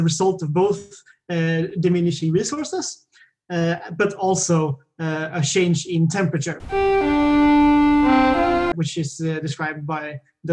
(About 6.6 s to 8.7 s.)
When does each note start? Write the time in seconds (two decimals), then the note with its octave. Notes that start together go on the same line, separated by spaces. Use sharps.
6.71 G4
7.05 D4
8.05 C4
8.38 F4